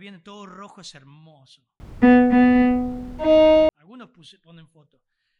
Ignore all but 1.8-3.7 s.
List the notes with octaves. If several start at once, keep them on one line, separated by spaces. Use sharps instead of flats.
B3
B3
D#4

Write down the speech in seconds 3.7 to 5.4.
Algunos ponen fotos.